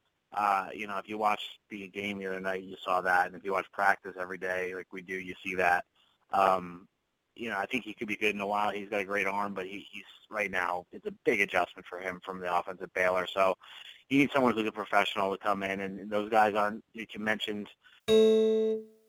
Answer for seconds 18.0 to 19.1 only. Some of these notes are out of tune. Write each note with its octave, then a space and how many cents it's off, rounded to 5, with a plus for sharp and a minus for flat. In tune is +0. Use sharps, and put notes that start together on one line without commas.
A3 +0 C#5 -40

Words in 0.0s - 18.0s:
Uh, you know, if you watch the game the other night, you saw that, and if you watch practice every day, like we do, you see that. Um, you know, I think he could be good in a while. He's got a great arm, but he, he's right now it's a big adjustment for him from the offensive Baylor. So you need someone who's a professional to come in, and those guys aren't. You mentioned